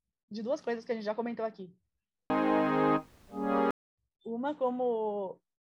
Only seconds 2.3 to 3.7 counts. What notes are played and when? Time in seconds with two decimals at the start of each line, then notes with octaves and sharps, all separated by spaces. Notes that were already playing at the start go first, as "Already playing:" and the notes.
Already playing: D#3 G#3 C4 D#4 G#4
3.31 G3 A#3 C#4 G#4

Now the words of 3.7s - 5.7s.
Uma, como